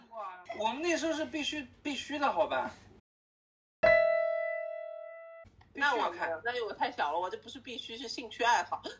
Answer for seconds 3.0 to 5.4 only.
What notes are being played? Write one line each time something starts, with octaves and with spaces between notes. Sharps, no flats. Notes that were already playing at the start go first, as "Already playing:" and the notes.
D#5 E5 B6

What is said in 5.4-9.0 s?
那我看。那我太小了，我这不是必须是兴趣爱好，